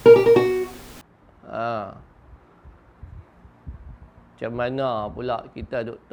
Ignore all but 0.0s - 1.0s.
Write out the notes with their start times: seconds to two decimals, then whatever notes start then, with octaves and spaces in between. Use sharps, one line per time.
0.06 A#4
0.16 G4
0.26 A#4
0.36 F#4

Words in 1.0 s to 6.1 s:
Uh. macam mana pula kita duk,